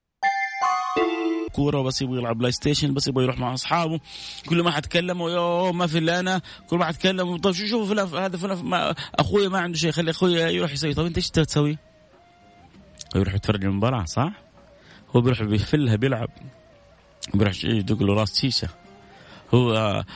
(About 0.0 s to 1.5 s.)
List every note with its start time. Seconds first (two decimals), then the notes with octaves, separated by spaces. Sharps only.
0.23 G5 A6 C7
0.62 F#5 C6 C#6 D#6
0.96 E4 F4 A4